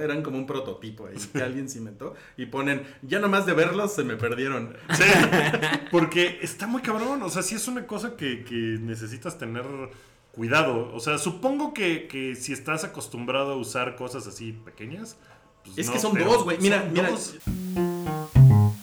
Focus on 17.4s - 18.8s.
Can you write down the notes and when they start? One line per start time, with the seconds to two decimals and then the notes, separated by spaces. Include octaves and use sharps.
17.47 F#3
17.76 F3
18.06 D#3
18.35 C3
18.50 G#2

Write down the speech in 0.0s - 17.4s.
Eran como un prototipo ahí que alguien se inventó. Y ponen, ya nomás de verlos se me perdieron. Sí, porque está muy cabrón. O sea, sí es una cosa que, que necesitas tener cuidado. O sea, supongo que, que si estás acostumbrado a usar cosas así pequeñas. pues Es no, que son dos, güey. Mira, mira, dos.